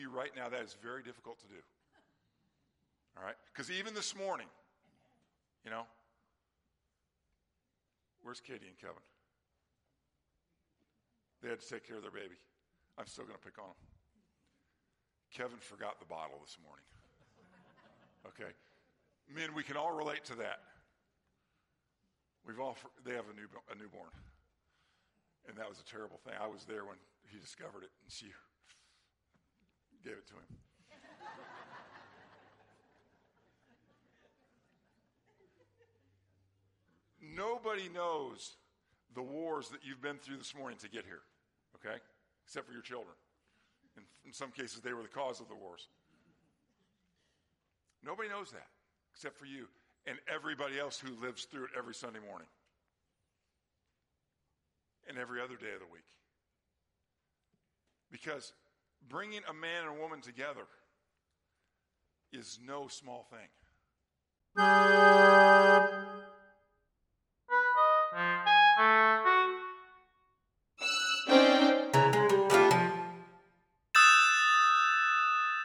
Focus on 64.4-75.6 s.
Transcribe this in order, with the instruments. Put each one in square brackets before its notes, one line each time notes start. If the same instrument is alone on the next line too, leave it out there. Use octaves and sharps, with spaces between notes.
[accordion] G3 G#4 G6
[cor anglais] B4
D#5
F3
G#5
A3
F#4
[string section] E6 F#6
C4 C#4 D#4 C5 D5 G5
[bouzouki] C#3 E3 A#5
G#3
G3
G3 A3 D4 F4
F3
[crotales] D#6 E6 F#6 G6 A6 E7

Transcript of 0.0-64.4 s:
you right now, that is very difficult to do. All right? Because even this morning, you know, where's Katie and Kevin? They had to take care of their baby. I'm still going to pick on them. Kevin forgot the bottle this morning. Okay? Men, we can all relate to that. We've all, they have a, new, a newborn. And that was a terrible thing. I was there when he discovered it, and she gave it to him. Nobody knows the wars that you've been through this morning to get here, okay? Except for your children. In, in some cases, they were the cause of the wars. Nobody knows that except for you and everybody else who lives through it every Sunday morning and every other day of the week. Because bringing a man and a woman together is no small thing.